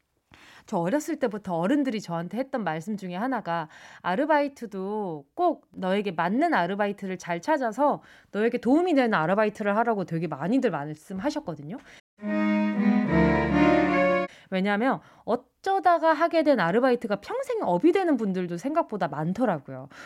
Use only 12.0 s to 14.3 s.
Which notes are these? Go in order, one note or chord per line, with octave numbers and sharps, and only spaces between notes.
G#3 D#4
G3 G#3 B3
D2 D3 F3 E4 A#4
F#3 D4 D#4 F4
F4 C#5